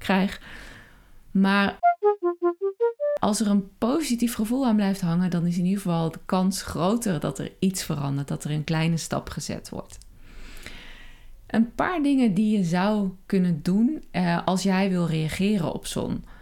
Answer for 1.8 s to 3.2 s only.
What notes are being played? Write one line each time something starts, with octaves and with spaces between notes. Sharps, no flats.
F5
G#4
F4
F4
G4
A#4
D5